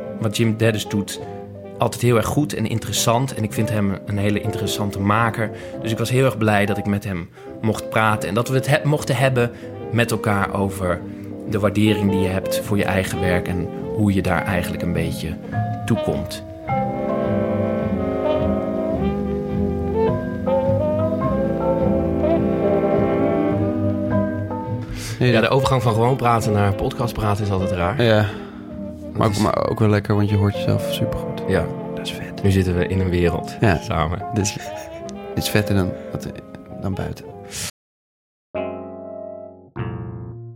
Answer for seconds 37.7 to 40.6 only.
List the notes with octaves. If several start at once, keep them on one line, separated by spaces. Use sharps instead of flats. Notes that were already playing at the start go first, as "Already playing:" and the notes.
F#2 G#3 C4 D#5 E5
C2 F2 A#2 F4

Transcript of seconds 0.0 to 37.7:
wat Jim Dennis doet altijd heel erg goed en interessant. En ik vind hem een hele interessante maker. Dus ik was heel erg blij dat ik met hem mocht praten. En dat we het mochten hebben met elkaar over de waardering die je hebt voor je eigen werk. En hoe je daar eigenlijk een beetje toe komt. Ja, de overgang van gewoon praten naar podcast praten is altijd raar. Ja, maar ook, maar ook wel lekker, want je hoort jezelf supergoed. Ja, dat is vet. Nu zitten we in een wereld ja. samen. Dit is, dit is vetter dan, dan buiten.